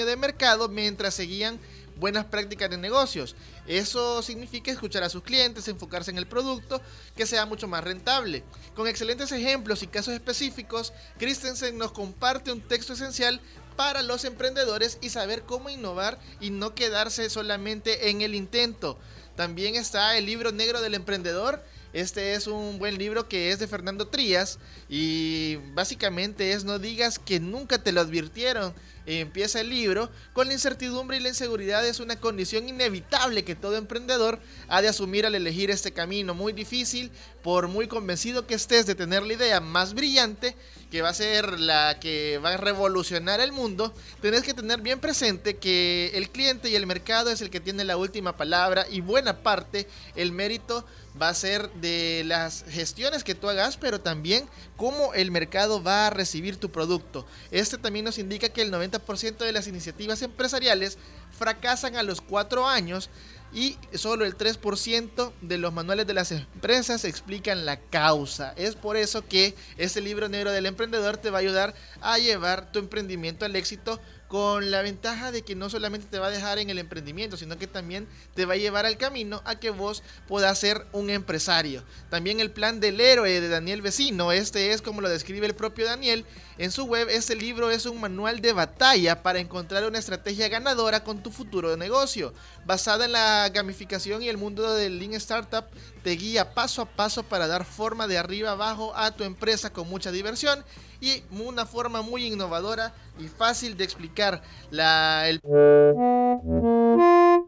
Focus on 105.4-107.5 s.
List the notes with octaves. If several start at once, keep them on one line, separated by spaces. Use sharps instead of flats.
D3
B3
E2
A#3
F4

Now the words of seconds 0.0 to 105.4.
de mercado mientras seguían buenas prácticas de negocios. Eso significa escuchar a sus clientes, enfocarse en el producto, que sea mucho más rentable. Con excelentes ejemplos y casos específicos, Christensen nos comparte un texto esencial para los emprendedores y saber cómo innovar y no quedarse solamente en el intento. También está el libro negro del emprendedor. Este es un buen libro que es de Fernando Trías y básicamente es no digas que nunca te lo advirtieron empieza el libro, con la incertidumbre y la inseguridad es una condición inevitable que todo emprendedor ha de asumir al elegir este camino. Muy difícil, por muy convencido que estés de tener la idea más brillante, que va a ser la que va a revolucionar el mundo, tenés que tener bien presente que el cliente y el mercado es el que tiene la última palabra y buena parte el mérito va a ser de las gestiones que tú hagas, pero también cómo el mercado va a recibir tu producto. Este también nos indica que el 90% de las iniciativas empresariales fracasan a los cuatro años y solo el 3% de los manuales de las empresas explican la causa. Es por eso que este libro negro del emprendedor te va a ayudar a llevar tu emprendimiento al éxito con la ventaja de que no solamente te va a dejar en el emprendimiento, sino que también te va a llevar al camino a que vos puedas ser un empresario. También el plan del héroe de Daniel Vecino, este es como lo describe el propio Daniel en su web, este libro es un manual de batalla para encontrar una estrategia ganadora con tu futuro de negocio. Basada en la gamificación y el mundo del Lean Startup, te guía paso a paso para dar forma de arriba abajo a tu empresa con mucha diversión y una forma muy innovadora y fácil de explicar. el